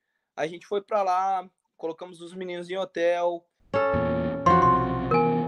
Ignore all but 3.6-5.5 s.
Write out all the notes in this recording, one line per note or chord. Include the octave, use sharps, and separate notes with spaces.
C#4 A4
E2 A#2
F2 E3 F3 F#4 C6
B1 C3 C6
C3 E3 B3 A#4 G#5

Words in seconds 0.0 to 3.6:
A gente foi para lá, colocamos os meninos em hotel,